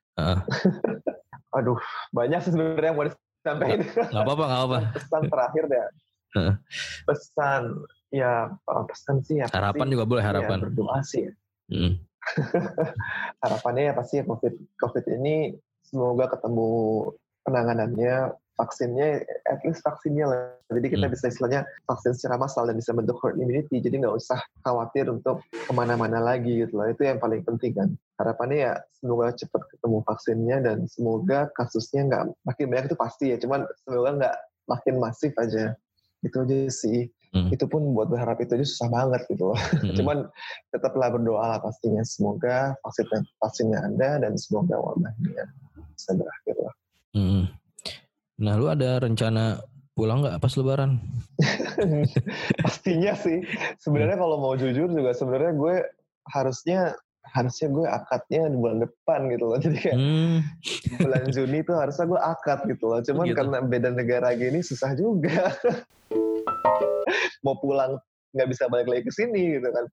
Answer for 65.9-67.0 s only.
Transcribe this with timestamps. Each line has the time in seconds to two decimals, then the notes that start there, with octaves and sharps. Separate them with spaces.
66.11 E4 A4
66.47 E6
66.65 C5 D#5 A5 A#5 C6
66.81 G#4 C5 D5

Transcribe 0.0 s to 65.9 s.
Heeh. Aduh, banyak sih sebenarnya yang mau disampaikan. Nggak apa-apa, nggak apa. pesan terakhir deh. Pesan, ya uh, pesan sih ya. Harapan pasti, juga boleh ya, harapan. berdoa sih. ya. Hmm. Harapannya ya pasti COVID, COVID ini semoga ketemu penanganannya, vaksinnya, at least vaksinnya lah. Jadi kita Hmm. bisa istilahnya vaksin secara massal dan bisa bentuk herd immunity. Jadi nggak usah khawatir untuk ke mana-mana lagi gitu loh. Itu yang paling penting kan. Harapannya ya semoga cepat ketemu vaksinnya dan semoga kasusnya nggak makin banyak itu pasti ya. Cuman semoga nggak makin masif aja. Itu aja sih. Hmm. Itu pun buat berharap itu aja susah banget gitu loh. Hmm. Cuman tetaplah berdoa lah pastinya. Semoga vaksinnya, vaksinnya ada dan semoga wabahnya bisa berakhir lah. Hmm. Nah, lu ada rencana pulang nggak pas lebaran? pastinya sih. Sebenarnya kalau mau jujur juga sebenarnya gue harusnya harusnya gue akadnya di bulan depan gitu loh. Jadi kayak Hmm. bulan Juni itu harusnya gue akad gitu loh. Cuman Gitu. karena beda negara gini susah juga.